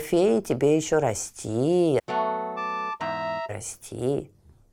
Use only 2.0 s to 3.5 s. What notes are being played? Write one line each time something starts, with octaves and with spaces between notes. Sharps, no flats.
F#3 A3 B3
A5 D6
E2 G#2 E5 A#5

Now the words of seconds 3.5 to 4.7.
расти.